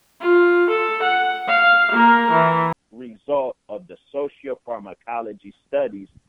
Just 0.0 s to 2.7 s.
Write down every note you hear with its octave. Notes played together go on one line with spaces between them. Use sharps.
F4
A4
F#5
F5
A#3 A#4
E3